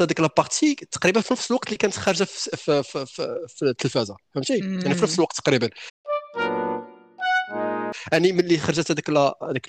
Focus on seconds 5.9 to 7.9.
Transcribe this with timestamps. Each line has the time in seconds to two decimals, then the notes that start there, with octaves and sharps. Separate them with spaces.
6.08 D5
6.35 A#2 F#3 B3 D4 A#4
7.21 F#5
7.49 A#2 G#3 D#4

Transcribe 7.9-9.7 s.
يعني ملي خرجت هذيك هذاك